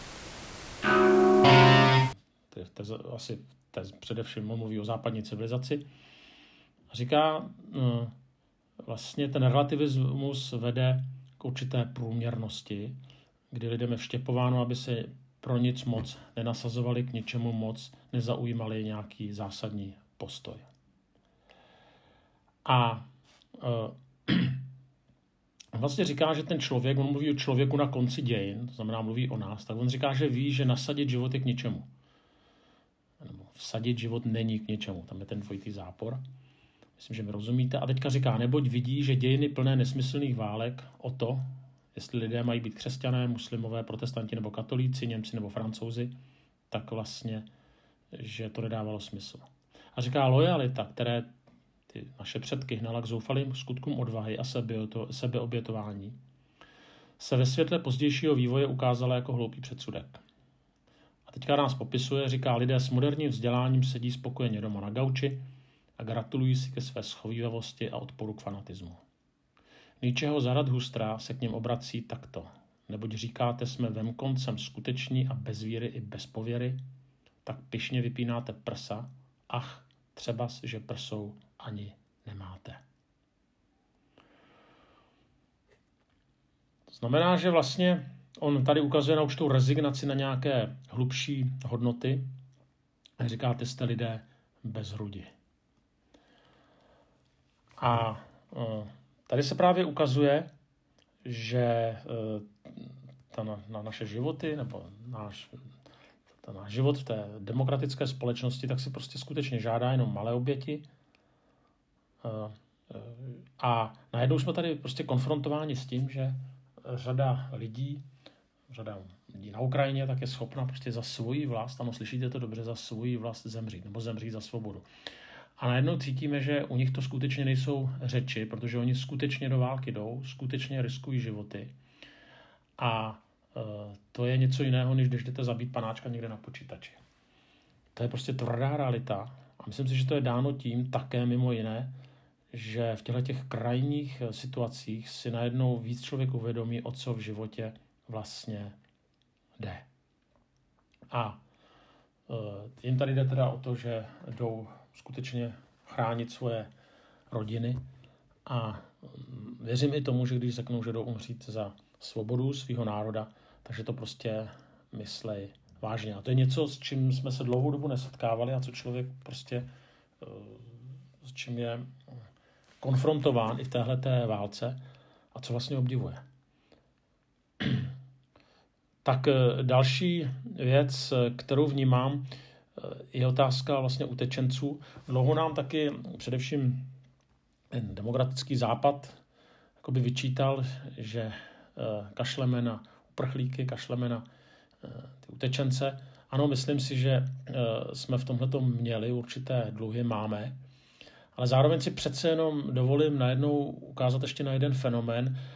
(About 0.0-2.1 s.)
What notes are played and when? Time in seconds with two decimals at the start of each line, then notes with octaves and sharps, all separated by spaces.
0.84 C#2 F#4
1.44 C3 C#5 F5 B5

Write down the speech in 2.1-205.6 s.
tedy te, asi te, především mluví o západní civilizaci. Říká, uh, vlastně ten relativismus vede k určité průměrnosti, kdy lidem je vštěpováno, aby se pro nic moc nenasazovali, k ničemu moc nezaujímali nějaký zásadní postoj. A e, vlastně říká, že ten člověk, on mluví o člověku na konci dějin, to znamená mluví o nás, tak on říká, že ví, že nasadit život je k ničemu. Nebo vsadit život není k ničemu. Tam je ten dvojitý zápor. Myslím, že mi rozumíte. A teďka říká, neboť vidí, že dějiny plné nesmyslných válek o to, jestli lidé mají být křesťané, muslimové, protestanti nebo katolíci, Němci nebo Francouzi, tak vlastně, že to nedávalo smysl. A říká lojalita, které ty naše předky hnala k zoufalým skutkům odvahy a sebeobětování, se ve světle pozdějšího vývoje ukázala jako hloupý předsudek. A teďka nás popisuje, říká, lidé s moderním vzděláním sedí spokojeně doma na gauči a gratulují si ke své schovývavosti a odporu k fanatismu. Ničeho zarad hustra se k něm obrací takto. Neboť říkáte, jsme vem koncem skuteční a bez víry i bez pověry, tak pišně vypínáte prsa, ach, třeba, že prsou ani nemáte. To znamená, že vlastně on tady ukazuje na určitou rezignaci na nějaké hlubší hodnoty říkáte, jste lidé bez hrudi. A tady se právě ukazuje, že ta na, na naše životy nebo náš, ta náš život v té demokratické společnosti, tak si prostě skutečně žádá jenom malé oběti. A najednou jsme tady prostě konfrontováni s tím, že řada lidí, řada lidí na Ukrajině tak je schopna prostě za svoji vlast, ano, slyšíte to dobře, za svoji vlast zemřít, nebo zemřít za svobodu. A najednou cítíme, že u nich to skutečně nejsou řeči, protože oni skutečně do války jdou, skutečně riskují životy. A e, to je něco jiného, než když jdete zabít panáčka někde na počítači. To je prostě tvrdá realita. A myslím si, že to je dáno tím také mimo jiné, že v těchto těch krajních e, situacích si najednou víc člověk uvědomí, o co v životě vlastně jde. A e, jim tady jde teda o to, že jdou skutečně chránit svoje rodiny a mm, věřím i tomu, že když řeknou, že jdou umřít za svobodu svého národa, takže to prostě myslej vážně. A to je něco, s čím jsme se dlouhou dobu nesetkávali a co člověk prostě eh, s čím je konfrontován i v téhle té válce a co vlastně obdivuje. Tak eh, další věc, kterou vnímám, eh, je otázka vlastně utečenců. Dlouho nám taky především ten demokratický západ vyčítal, že Eh, kašleme na uprchlíky, kašleme na eh, ty utečence. Ano, myslím si, že eh, jsme v tomhle měli určité dluhy, máme, ale zároveň si přece jenom dovolím najednou ukázat ještě na jeden fenomén,